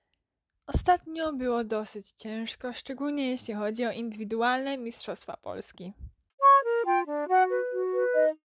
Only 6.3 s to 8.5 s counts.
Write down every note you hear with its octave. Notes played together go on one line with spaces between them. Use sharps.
C#5 C#6
A#4
F4 G5
D4
F#4 F#5
B4
F#4
B4
D#4 D#5